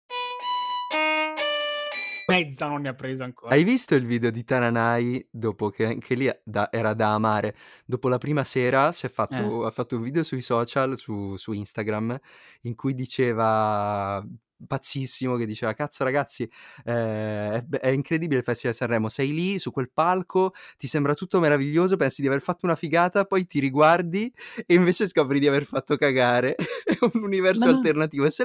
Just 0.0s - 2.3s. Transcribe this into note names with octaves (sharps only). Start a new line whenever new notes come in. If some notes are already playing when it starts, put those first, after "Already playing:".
B4
B5
D#4
D5
B6 D7